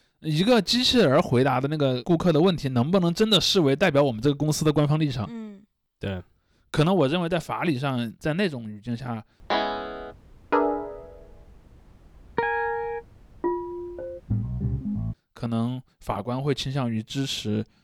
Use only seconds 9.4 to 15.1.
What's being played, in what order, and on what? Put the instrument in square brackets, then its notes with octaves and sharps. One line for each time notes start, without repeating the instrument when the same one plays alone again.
[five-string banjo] G#3 B3 C#4 E4
[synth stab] D4 G#4 A#4 B4 E5
[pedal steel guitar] A#4 G#5
[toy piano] F4
C5
[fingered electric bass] G#1 A2 G3 B3
B1
C2 A#2 C#3 G3
G#3 C4
A1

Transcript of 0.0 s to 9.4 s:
一个机器人回答的那个顾客的问题，能不能真的视为代表我们这个公司的官方立场？嗯，对，可能我认为在法理上，在那种语境下，